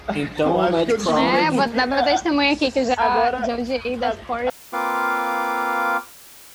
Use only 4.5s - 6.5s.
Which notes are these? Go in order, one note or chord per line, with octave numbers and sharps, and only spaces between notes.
A#3 C4 F4 B4 F5 D6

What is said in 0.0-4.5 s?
Então, eu Nightcrawler. É, vou dar meu testemunho aqui que eu já, Agora- já odiei das cores.